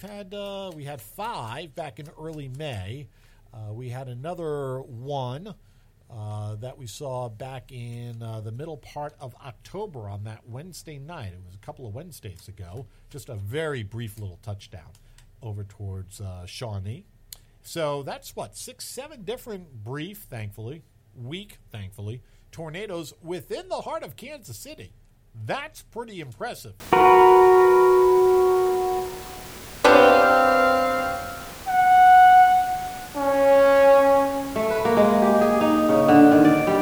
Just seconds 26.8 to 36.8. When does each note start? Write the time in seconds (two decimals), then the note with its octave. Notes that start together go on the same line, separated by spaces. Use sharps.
26.93 F#4 A#4 B4
29.84 B3 C4 D4 G4 B4 C#5 F5
31.68 F#5
33.17 C#4
34.56 A3
34.70 B4
34.85 A#3
34.97 G#3
35.22 G4
35.41 G#4
35.61 D#4
35.89 C#3
36.08 D3
36.32 D#3
36.45 D5
36.67 G3